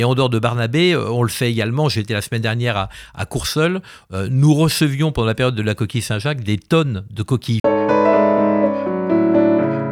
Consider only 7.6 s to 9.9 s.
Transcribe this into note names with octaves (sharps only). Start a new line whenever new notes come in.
G#2 A4 C#5
G#2 B4 D5
E5
G#3 B4 D5
G#2
C#4
F#3
A2 E4
A2 D4
C#3 E4